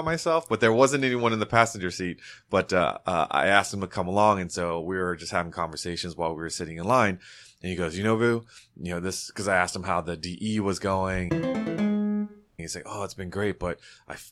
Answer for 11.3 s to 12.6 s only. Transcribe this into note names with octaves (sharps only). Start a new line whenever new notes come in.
E3
C4
A3
E3
G#3